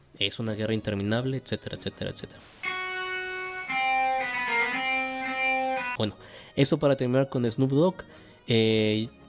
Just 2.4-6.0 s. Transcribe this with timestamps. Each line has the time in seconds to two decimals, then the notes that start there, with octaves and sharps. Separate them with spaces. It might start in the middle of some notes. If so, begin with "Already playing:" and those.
2.65 F#4
3.69 C4
4.21 B3
4.35 B3
4.48 A#3
4.60 B3
4.73 C4
5.25 C4
5.77 B3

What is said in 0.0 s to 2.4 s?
es una guerra interminable, etcétera, etcétera, etcétera.